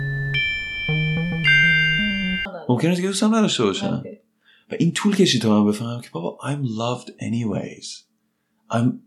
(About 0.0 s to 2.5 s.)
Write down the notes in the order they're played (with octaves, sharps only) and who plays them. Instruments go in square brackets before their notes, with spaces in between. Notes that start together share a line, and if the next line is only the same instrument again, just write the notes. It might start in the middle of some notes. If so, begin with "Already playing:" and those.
Already playing: [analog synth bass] C#3 [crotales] A6
[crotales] A6 D7 G7
[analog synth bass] D#3
E3
F3
E3
[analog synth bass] D3 [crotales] G6 C7 F7
[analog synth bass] E3
D#3
G#3
G3
F#3